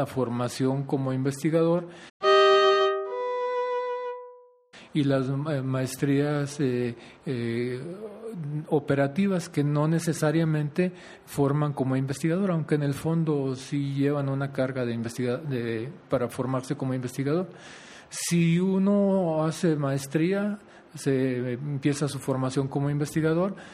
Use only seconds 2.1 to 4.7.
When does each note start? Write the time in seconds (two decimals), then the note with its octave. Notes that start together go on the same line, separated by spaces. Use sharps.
2.23 G4 D#5
3.09 B4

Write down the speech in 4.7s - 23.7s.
y las eh, maestrías eh, operativas que no necesariamente forman como investigador, aunque en el fondo sí llevan una carga de, de para formarse como investigador. Si uno hace maestría, se empieza su formación como investigador